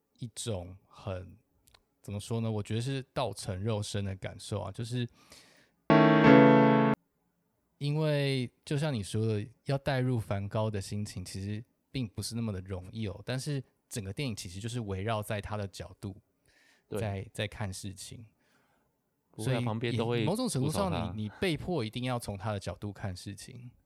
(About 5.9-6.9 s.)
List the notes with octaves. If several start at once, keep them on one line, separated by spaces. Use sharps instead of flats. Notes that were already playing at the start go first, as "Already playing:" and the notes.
Already playing: D#3 A3 C#4 E4
C#3 E3 A3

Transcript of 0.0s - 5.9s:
一种很怎么说呢？我觉得是道成肉身的感受啊，就是